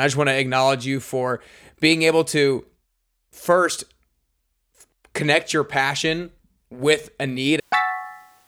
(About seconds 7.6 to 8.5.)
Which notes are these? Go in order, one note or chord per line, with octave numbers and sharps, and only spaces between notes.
F#5 G#5 C#6 E6 A6 B6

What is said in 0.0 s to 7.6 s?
I just want to acknowledge you for being able to first connect your passion with a need.